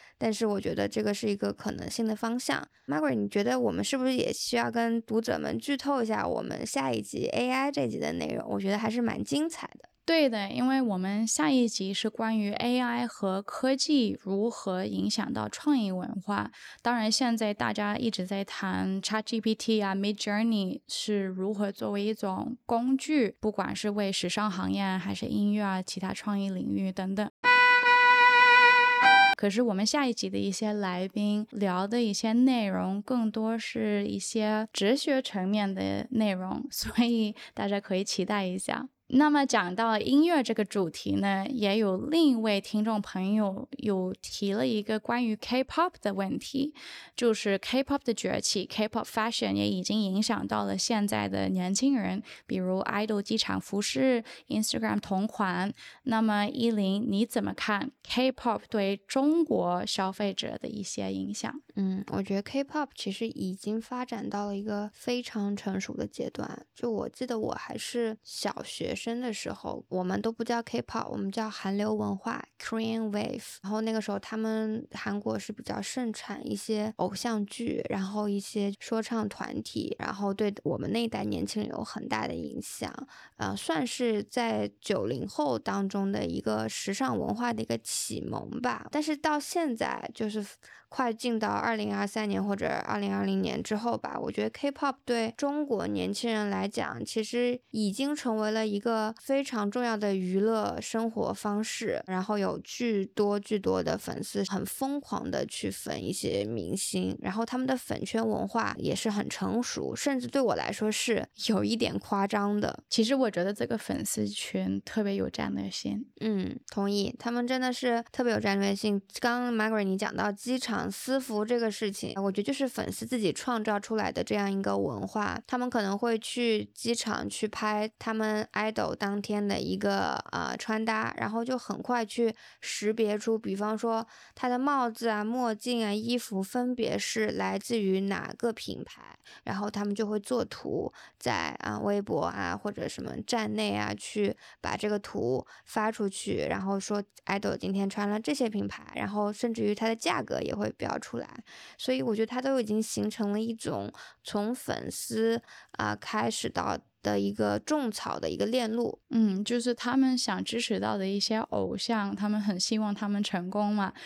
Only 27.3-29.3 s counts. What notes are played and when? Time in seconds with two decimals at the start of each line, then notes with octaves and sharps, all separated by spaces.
27.45 B4
27.85 B4
29.02 G5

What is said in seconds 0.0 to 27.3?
但是我觉得这个是一个可能性的方向。Margaret，你觉得我们是不是也需要跟读者们剧透一下我们下一集 AI 这集的内容？我觉得还是蛮精彩的。对的，因为我们下一集是关于 AI 和科技如何影响到创意文化。当然，现在大家一直在谈 ChatGPT 啊，Mid Journey 是如何作为一种工具，不管是为时尚行业还是音乐啊，其他创意领域等等。